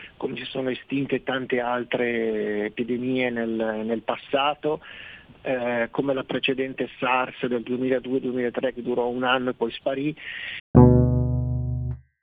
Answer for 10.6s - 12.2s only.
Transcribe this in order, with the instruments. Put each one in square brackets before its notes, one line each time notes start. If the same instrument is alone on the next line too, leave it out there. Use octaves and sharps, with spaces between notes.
[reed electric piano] D2 B2